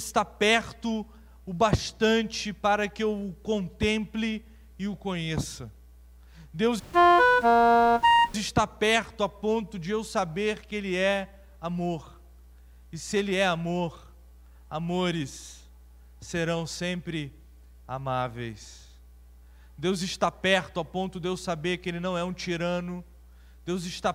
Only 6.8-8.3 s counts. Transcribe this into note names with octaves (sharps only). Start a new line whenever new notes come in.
F4
B4
A#3
A#5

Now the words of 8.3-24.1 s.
está perto a ponto de eu saber que Ele é amor. E se Ele é amor, amores serão sempre amáveis. Deus está perto a ponto de eu saber que Ele não é um tirano. Deus está